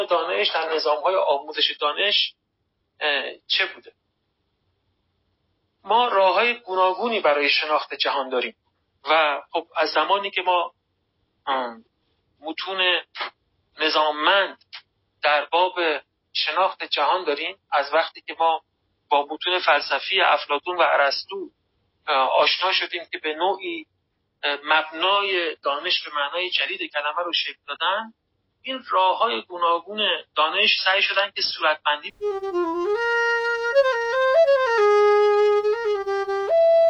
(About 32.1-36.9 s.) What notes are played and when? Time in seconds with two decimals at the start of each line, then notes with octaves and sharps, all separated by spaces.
32.21 G#4
32.30 G4
32.41 G4
32.52 F4
32.64 E4
32.73 F4
32.85 G#4
32.95 A#4
33.73 C#5
33.83 C5
33.92 A#4
34.12 C5
34.34 E5
34.45 C#5
34.55 C5
34.66 A#4
34.78 G#4
35.62 G#4
35.73 A#4
35.85 G#4
35.95 G4
36.06 G4
36.27 G4
36.48 E5